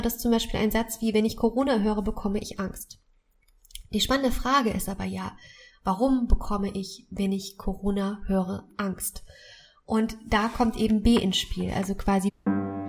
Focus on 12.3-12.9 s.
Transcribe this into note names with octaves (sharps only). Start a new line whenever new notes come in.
G2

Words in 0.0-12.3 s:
das zum Beispiel ein Satz wie, wenn ich Corona höre, bekomme ich Angst. Die spannende Frage ist aber ja, warum bekomme ich, wenn ich Corona höre, Angst? Und da kommt eben B ins Spiel, also quasi